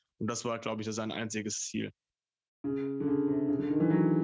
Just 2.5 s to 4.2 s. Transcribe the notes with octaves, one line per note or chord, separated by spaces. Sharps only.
C#3
D3
C#3
C3
C#3
D3
D#3
E3
F#3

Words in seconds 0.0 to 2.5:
Und das war, glaube ich, sein einziges Ziel.